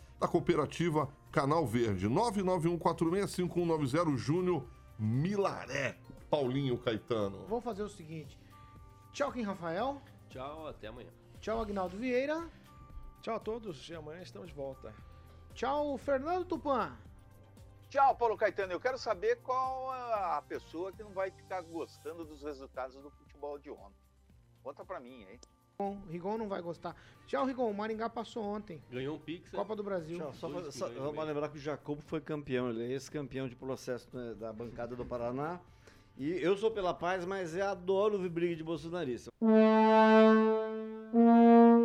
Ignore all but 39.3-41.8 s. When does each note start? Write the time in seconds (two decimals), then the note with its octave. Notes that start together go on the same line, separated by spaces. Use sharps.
39.43 A3
41.14 A#3